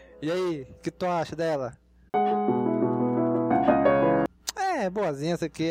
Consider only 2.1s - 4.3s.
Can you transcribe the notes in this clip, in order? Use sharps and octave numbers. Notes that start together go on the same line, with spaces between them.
G#3 F#5
G#3
B2
E4
B2
B3
E4
E4
C#2 F#5
C#2 D#5
C#3 C#5
E3 B4